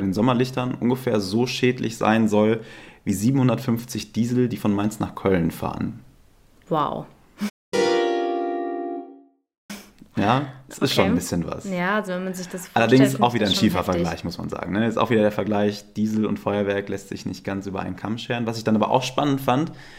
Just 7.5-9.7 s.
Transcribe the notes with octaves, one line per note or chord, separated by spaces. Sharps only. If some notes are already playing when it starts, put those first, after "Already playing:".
C#4 D4 F4 G4 A#4 B4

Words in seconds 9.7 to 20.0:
Ja, das okay. ist schon ein bisschen was. Ja, also wenn man sich das vorstellt. Allerdings auch wieder ein schiefer Vergleich, muss man sagen. Ne? Ist auch wieder der Vergleich, Diesel und Feuerwerk lässt sich nicht ganz über einen Kamm scheren. Was ich dann aber auch spannend fand,